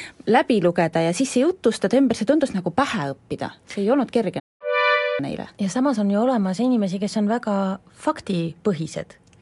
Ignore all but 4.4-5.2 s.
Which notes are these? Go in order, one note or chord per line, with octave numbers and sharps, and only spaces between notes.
B4 D5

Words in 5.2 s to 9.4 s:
neile. ja samas on ju olemas inimesi, kes on väga faktipõhised